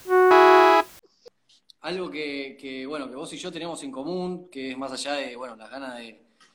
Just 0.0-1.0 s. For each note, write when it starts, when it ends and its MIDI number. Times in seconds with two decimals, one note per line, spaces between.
0.07 0.79 66
0.31 0.80 64
0.31 0.80 68